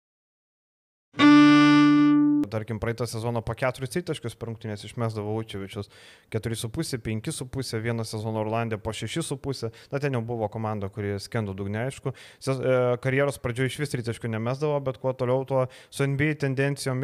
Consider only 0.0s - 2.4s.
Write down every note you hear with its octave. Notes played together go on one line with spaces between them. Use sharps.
D3 D4